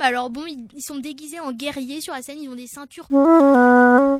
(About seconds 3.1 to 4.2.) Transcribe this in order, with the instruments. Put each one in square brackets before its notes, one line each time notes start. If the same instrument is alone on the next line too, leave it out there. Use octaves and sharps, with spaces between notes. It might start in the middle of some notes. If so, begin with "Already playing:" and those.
[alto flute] C#4
E4
C#4
B3
C#4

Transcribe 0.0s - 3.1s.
Alors bon, ils, ils sont déguisés en guerriers sur la scène, ils ont des ceintures